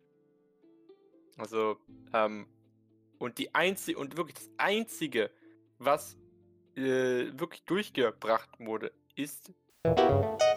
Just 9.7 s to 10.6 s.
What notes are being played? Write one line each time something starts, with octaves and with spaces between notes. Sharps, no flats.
D#2 A#2 E3
A#3 B3 E4 F#4 G4
G2 C#3
A3
D#5 F#5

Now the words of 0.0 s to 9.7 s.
Also, ähm, und die einzige und wirklich das einzige, was äh, wirklich durchgebracht wurde, ist